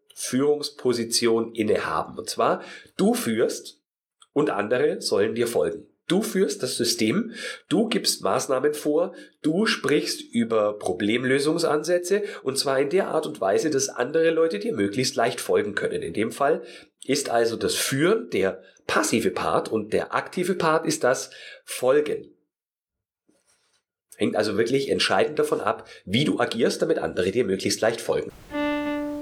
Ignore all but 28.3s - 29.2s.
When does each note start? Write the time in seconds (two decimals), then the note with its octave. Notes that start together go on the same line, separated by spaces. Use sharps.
28.52 D4